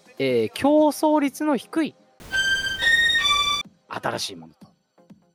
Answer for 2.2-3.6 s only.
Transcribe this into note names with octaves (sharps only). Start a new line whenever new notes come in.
G6
A#6
D6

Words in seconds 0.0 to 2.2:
えー、競争率の低い